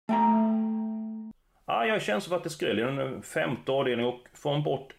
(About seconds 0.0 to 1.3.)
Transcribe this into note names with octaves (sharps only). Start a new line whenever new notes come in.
A3 G5 A#5